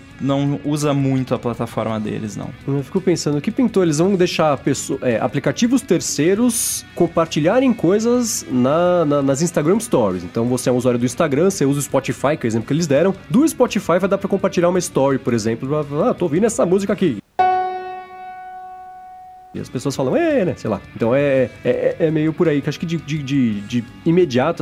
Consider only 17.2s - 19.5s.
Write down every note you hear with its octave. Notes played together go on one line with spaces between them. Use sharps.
F#4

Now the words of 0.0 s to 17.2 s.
Não usa muito a plataforma deles, não. Eu fico pensando, o que pintou? Eles vão deixar pesso- é, aplicativos terceiros compartilharem coisas na- na- nas Instagram Stories. Então você é um usuário do Instagram, você usa o Spotify, que é o exemplo que eles deram. Do Spotify vai dar pra compartilhar uma story, por exemplo. Ah, tô ouvindo essa música aqui.